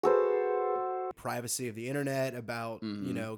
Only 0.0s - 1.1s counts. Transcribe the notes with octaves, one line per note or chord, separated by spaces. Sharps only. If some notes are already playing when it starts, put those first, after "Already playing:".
F#4 G#4 A4 B4 C5